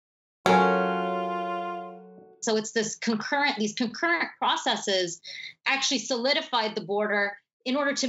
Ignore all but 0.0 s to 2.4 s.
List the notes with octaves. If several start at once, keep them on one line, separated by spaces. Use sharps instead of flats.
F#3 C#4 F4 F#4 A4 A#4 G#5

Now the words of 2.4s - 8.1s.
so it's this concurrent, these concurrent processes actually solidified the border in order to